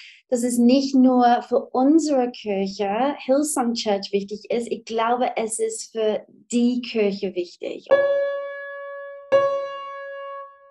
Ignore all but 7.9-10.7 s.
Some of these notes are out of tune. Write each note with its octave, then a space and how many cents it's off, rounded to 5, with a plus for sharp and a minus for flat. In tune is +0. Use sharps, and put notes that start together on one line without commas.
C#5 +20
C#5 +0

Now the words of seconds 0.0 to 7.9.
dass es nicht nur für unsere Kirche, Hillsong Church, wichtig ist. Ich glaube, es ist für die Kirche wichtig.